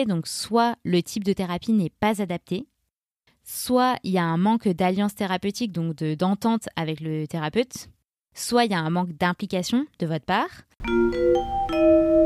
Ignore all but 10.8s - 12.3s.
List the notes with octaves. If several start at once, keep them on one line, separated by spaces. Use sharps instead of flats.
A#3 F4
F4 B4
G5
E4 D#5